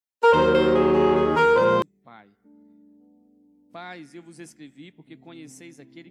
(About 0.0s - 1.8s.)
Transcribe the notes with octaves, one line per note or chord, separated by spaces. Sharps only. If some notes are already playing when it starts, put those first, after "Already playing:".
A#4
D#2 D#3 F#3 C5
C5
G#4
G#4
G#4
A#4
A#2 F3 G#3 C5